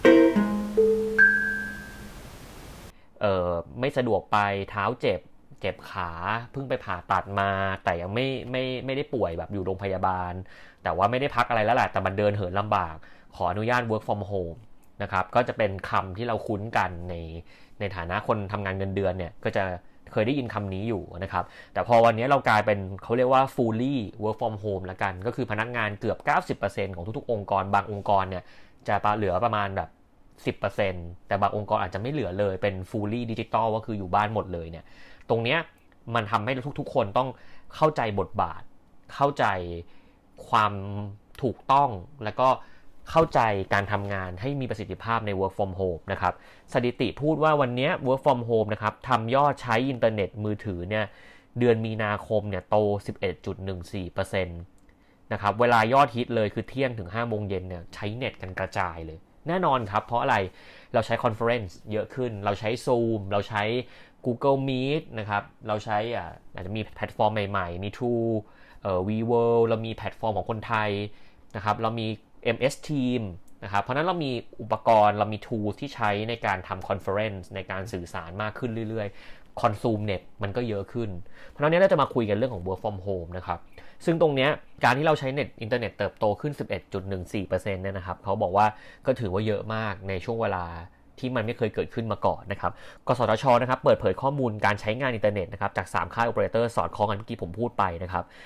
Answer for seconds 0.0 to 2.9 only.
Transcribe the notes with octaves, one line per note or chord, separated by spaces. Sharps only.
E4 A#4 C5
G#3
A4
G6 G#6